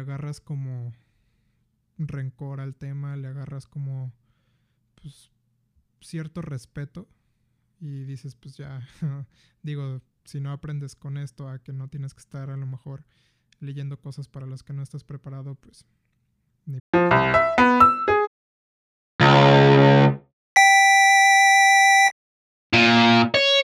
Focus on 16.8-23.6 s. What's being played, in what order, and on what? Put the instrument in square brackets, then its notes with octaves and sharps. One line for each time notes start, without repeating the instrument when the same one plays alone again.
[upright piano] F3
C2
E5
B3
E6
G#4
[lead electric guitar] C#2
[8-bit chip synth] G5 B6
[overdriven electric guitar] A#2
C#5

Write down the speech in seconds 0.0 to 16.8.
agarras como rencor al tema, le agarras como, pues, cierto respeto y dices, pues ya, digo, si no aprendes con esto a que no tienes que estar a lo mejor leyendo cosas para las que no estás preparado, pues ni